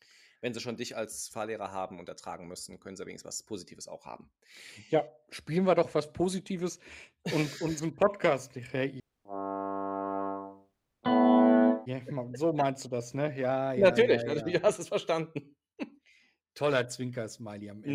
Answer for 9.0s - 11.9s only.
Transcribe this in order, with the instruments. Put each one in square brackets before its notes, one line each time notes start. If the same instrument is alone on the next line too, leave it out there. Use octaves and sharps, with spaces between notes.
[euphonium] G2
[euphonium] A2 [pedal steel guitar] B3